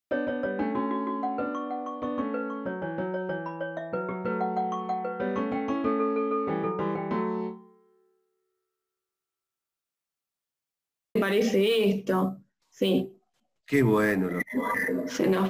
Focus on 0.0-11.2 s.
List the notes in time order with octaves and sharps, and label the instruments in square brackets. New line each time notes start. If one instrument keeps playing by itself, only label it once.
[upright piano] B3 D4 [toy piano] C#5
[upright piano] B3 D4 [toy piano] C#5
[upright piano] G3 B3 [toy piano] C#5
[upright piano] A3 C#4 [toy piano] D4
[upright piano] A3 C#4 [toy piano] F#4
[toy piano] F#4
F#4
F#5
[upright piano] B3 D4 [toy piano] B4
[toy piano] C#6
F#5
C#6
[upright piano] B3 D4 [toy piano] C#6
[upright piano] A3 C#4 [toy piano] C#6
[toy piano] B4
C#6
[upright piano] F#3 [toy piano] C#5
[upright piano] E3 [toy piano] C#5
[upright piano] F#3 [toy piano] C#5
[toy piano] C#5
[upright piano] E3 [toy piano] C#5
[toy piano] B5
C#5
E5
[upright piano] F#3 [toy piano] B4
[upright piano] F#3 [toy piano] G4
[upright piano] F#3 A3 [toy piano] B4
[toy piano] F#5
F#5
C#6
F#5
B4
[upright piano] G3 B3 [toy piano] C#5
[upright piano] A3 C#4 [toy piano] C#6
[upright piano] A3 C#4 [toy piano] G5
[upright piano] C#4 E4 [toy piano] C#6
[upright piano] A3 C#4 [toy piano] A4
[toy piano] A4
A4
A4
[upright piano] E3 G3 [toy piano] G5
[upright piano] F#3 [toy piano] A4
[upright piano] E3 G3 [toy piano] F#4
[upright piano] E3 G3 [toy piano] G5
[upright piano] F#3 A3 [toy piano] F#4